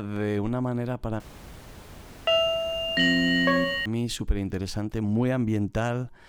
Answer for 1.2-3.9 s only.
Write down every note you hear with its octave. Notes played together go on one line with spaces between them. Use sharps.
E5 F7
F3 C4 A#6 F#7
C#5